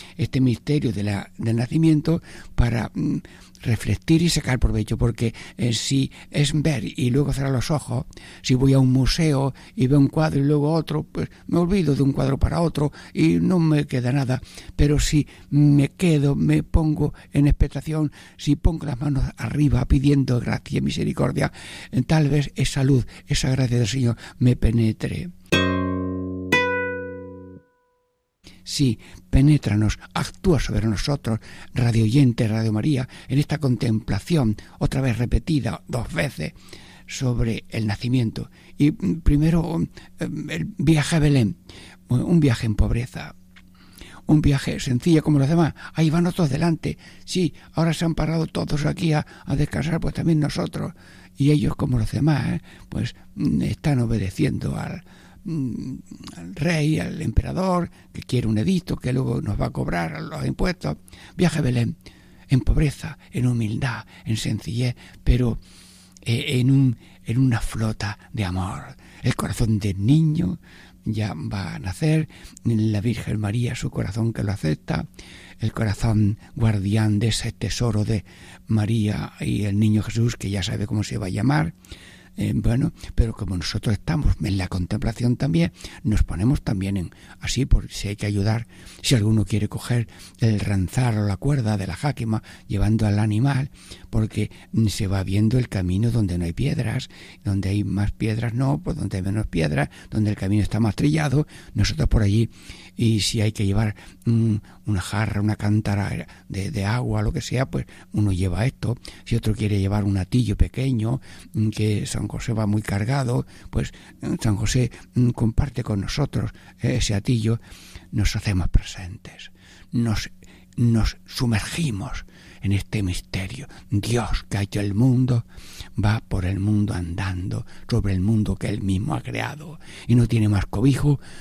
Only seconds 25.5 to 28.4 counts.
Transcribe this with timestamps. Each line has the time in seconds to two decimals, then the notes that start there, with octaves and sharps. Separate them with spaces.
25.52 F#2 C5 D#5 C#6
26.52 B4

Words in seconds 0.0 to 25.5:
este misterio de la, del nacimiento para mm, reflectir y sacar provecho, porque eh, si es ver y luego cerrar los ojos, si voy a un museo y veo un cuadro y luego otro, pues me olvido de un cuadro para otro y no me queda nada. Pero si me quedo, me pongo en expectación, si pongo las manos arriba pidiendo gracia y misericordia, tal vez esa luz, esa gracia del Señor me penetre.